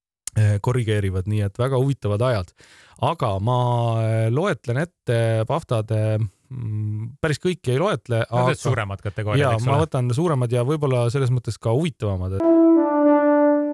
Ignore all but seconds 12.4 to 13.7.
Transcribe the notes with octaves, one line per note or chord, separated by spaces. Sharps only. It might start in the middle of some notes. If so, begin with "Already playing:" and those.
Already playing: E4
D4
D4